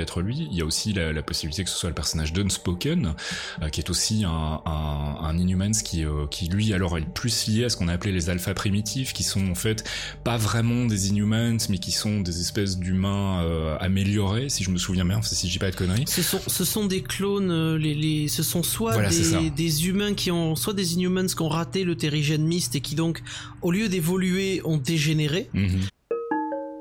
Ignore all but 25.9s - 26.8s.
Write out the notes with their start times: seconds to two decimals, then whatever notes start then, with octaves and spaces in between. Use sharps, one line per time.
26.11 A#4
26.31 D#4
26.52 C#5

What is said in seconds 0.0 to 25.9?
être lui. Il y a aussi la, la possibilité que ce soit le personnage d'Unspoken, qui est aussi un, un, un Inhumans qui, qui lui alors est plus lié à ce qu'on a appelé les alphas primitifs, qui sont en fait pas vraiment des Inhumans, mais qui sont des espèces d'humains euh, améliorés, si je me souviens bien, si je dis pas de conneries. Ce sont, ce sont des clones, euh, les, les, ce sont soit des, des, humains qui ont, soit des Inhumans qui ont raté le terrigen mist et qui donc, au lieu d'évoluer, ont dégénéré, mhm.